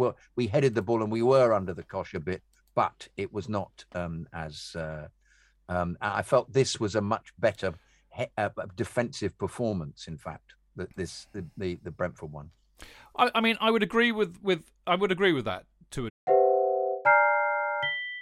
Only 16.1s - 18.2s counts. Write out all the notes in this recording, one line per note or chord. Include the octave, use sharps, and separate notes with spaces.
G4 B4 C5 E5 F#5
D5 G#5 A#5 F6 G6 C7
B6 G7